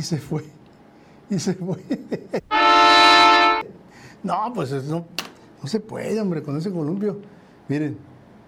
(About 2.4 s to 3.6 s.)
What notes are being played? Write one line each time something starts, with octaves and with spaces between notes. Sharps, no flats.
D4 D#4 F4 A4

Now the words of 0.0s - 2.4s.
se fue. Y se fue.